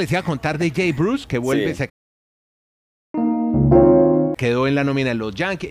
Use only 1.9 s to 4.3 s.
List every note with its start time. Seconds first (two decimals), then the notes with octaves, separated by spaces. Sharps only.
3.14 A#3 D#4
3.54 C#2
3.71 D#3 C4 D#4 F4 C#5